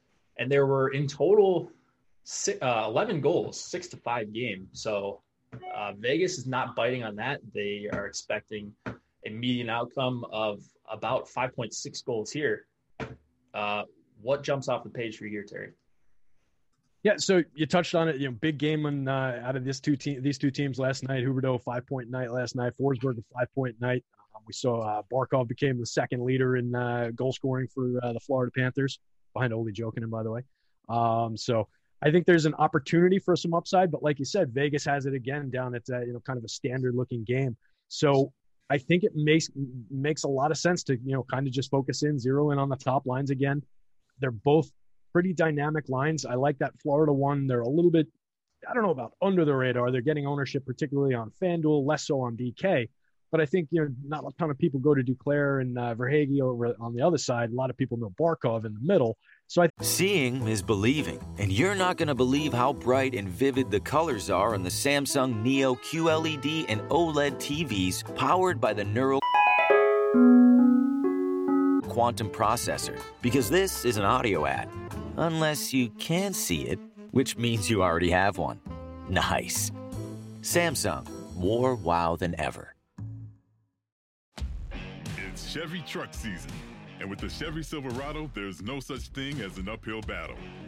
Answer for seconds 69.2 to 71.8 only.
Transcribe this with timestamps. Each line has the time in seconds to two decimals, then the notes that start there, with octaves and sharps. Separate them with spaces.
69.22 B5
69.34 G#5
69.47 F#5
69.59 E5
69.70 G#4 C#5
70.14 B3
70.59 C#4
71.04 F#4
71.48 C#4